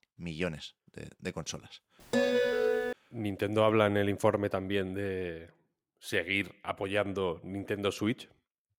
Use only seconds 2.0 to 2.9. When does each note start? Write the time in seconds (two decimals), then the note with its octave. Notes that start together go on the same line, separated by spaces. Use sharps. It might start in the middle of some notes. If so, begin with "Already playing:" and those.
2.13 B3 C#5
2.33 B4
2.52 A4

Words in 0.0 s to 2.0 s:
millones de, de consolas.